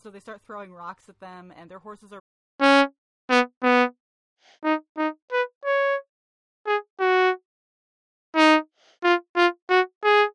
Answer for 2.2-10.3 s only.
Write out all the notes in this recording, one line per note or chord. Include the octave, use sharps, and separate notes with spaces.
C#4
B3
B3
D#4
D#4
B4
C#5
G#4
F#4
D#4
F4
F4
F#4
G#4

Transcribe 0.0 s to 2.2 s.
so they start throwing rocks at them and their horses are